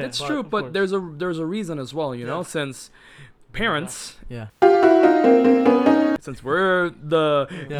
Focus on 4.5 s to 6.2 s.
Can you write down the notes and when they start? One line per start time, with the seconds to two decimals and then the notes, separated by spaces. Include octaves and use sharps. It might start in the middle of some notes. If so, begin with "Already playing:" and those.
4.62 F4 G4
4.83 E4 F#4
5.03 D#4 F4
5.24 A#3 C4
5.44 A#3 C4
5.66 B3 C#4
5.86 C#4 D#4